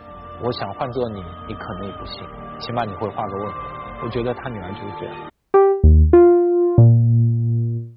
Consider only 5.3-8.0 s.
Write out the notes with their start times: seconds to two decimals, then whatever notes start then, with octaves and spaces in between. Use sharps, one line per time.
5.54 G4
5.84 D#2
6.13 F4
6.78 A#2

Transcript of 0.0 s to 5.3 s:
我想换做你，你可能也不信，起码你会画个问号。我觉得他女儿就是这样，